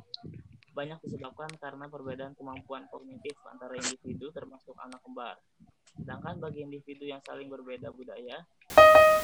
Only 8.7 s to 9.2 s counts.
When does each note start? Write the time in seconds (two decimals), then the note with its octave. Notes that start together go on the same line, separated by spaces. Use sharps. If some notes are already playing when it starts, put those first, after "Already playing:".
8.78 D#5
8.95 D#5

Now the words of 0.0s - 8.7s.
banyak disebabkan karena perbedaan kemampuan kognitif antara individu termasuk anak kembar. Sedangkan bagi individu yang saling berbeda budaya,